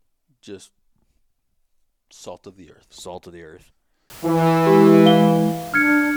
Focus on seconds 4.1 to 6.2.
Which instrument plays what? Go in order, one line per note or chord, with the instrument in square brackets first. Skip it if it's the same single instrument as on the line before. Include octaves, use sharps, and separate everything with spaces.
[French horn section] E3
[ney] G#3 [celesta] G4
[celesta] F5 G7
[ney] D4 [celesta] F6 G#6 C#7